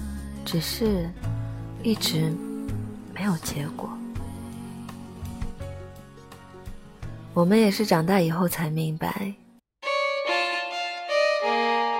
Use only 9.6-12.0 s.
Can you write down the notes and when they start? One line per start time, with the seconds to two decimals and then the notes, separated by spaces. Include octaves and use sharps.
9.83 C#5 D5
10.27 F4 A5
10.71 F5
11.08 D5 D#5
11.42 A#3 G#4